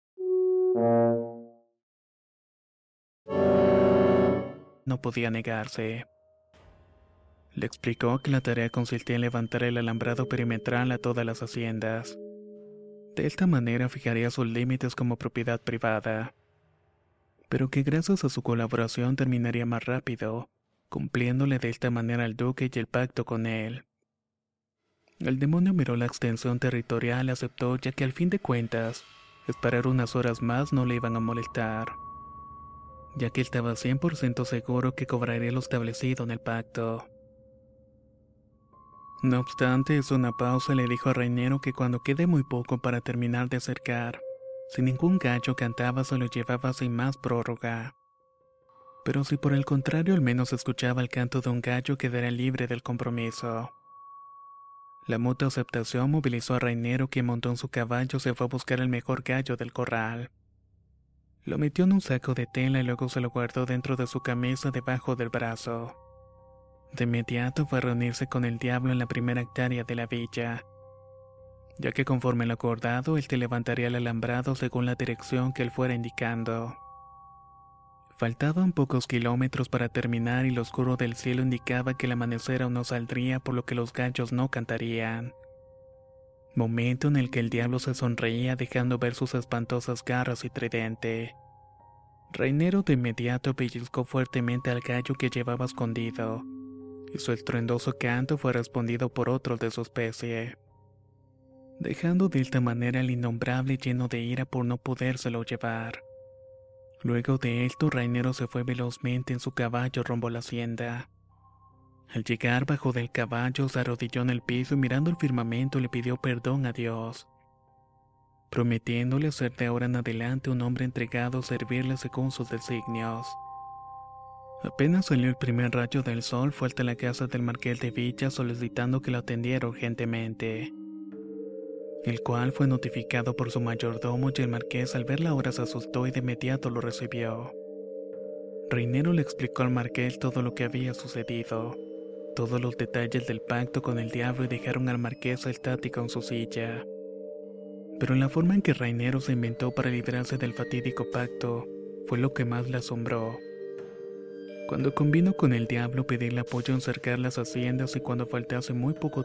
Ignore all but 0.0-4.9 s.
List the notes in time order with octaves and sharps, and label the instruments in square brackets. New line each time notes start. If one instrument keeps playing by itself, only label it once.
[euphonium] F#4
A#2
[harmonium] F#2 B2 D3 G3 A4 C#5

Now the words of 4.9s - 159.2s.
no podía negarse. Le explicó que la tarea consistía en levantar el alambrado perimetral a todas las haciendas. De esta manera fijaría sus límites como propiedad privada. Pero que gracias a su colaboración terminaría más rápido, cumpliéndole de esta manera al duque y el pacto con él. El demonio miró la extensión territorial y aceptó ya que al fin de cuentas, esperar unas horas más no le iban a molestar, ya que estaba 100% seguro que cobraría lo establecido en el pacto. No obstante, hizo una pausa y le dijo a Reinero que cuando quede muy poco para terminar de acercar, si ningún gallo cantaba se lo llevaba sin más prórroga. Pero si por el contrario al menos escuchaba el canto de un gallo quedaría libre del compromiso. La mutua aceptación movilizó a Reinero que montó en su caballo se fue a buscar el mejor gallo del corral. Lo metió en un saco de tela y luego se lo guardó dentro de su camisa debajo del brazo. De inmediato fue a reunirse con el diablo en la primera hectárea de la villa, ya que conforme lo acordado, él te levantaría el alambrado según la dirección que él fuera indicando. Faltaban pocos kilómetros para terminar y lo oscuro del cielo indicaba que el amanecer aún no saldría por lo que los gallos no cantarían. Momento en el que el diablo se sonreía dejando ver sus espantosas garras y tridente. Reinero de inmediato pellizcó fuertemente al gallo que llevaba escondido y su estruendoso canto fue respondido por otro de su especie, dejando de esta manera el innombrable lleno de ira por no podérselo llevar. Luego de esto, Rainero se fue velozmente en su caballo rumbo la hacienda. Al llegar bajo del caballo, se arrodilló en el piso y mirando el firmamento le pidió perdón a Dios, prometiéndole ser de ahora en adelante un hombre entregado a servirle según sus designios. Apenas salió el primer rayo del sol, fue hasta la casa del marqués de Villa solicitando que lo atendiera urgentemente. El cual fue notificado por su mayordomo y el marqués al ver la hora se asustó y de inmediato lo recibió. Reinero le explicó al marqués todo lo que había sucedido, todos los detalles del pacto con el diablo y dejaron al marqués estático en su silla. Pero la forma en que Reinero se inventó para librarse del fatídico pacto fue lo que más le asombró. Cuando convino con el diablo pedirle apoyo en cercar las haciendas y cuando faltase muy poco